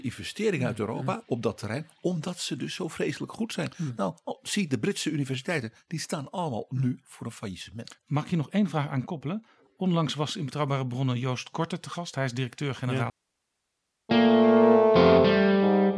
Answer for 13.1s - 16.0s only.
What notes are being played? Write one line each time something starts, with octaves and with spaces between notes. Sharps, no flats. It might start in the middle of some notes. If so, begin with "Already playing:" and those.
A#2 A3 A#3
F2 C3 B3 F4
G3
G#2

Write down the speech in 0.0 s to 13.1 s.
investeringen uit Europa op dat terrein. Omdat ze dus zo vreselijk goed zijn. Nou, zie de Britse universiteiten, die staan allemaal nu voor een faillissement. Mag je nog één vraag aan koppelen? Onlangs was in Betrouwbare Bronnen Joost Korte te gast. Hij is directeur-generaal